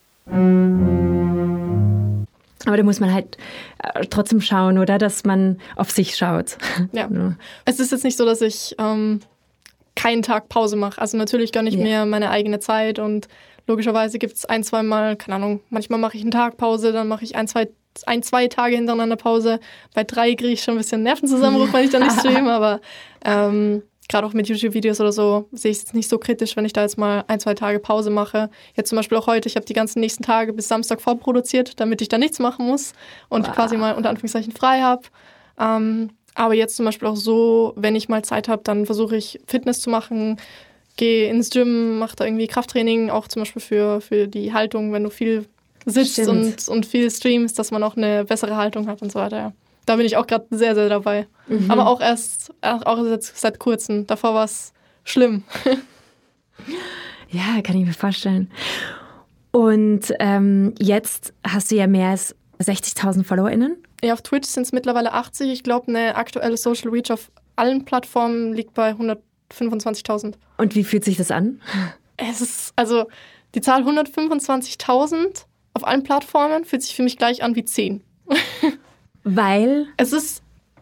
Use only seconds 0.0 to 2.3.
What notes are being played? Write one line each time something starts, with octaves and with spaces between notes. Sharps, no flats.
F#3
F2 C3 F3
G#2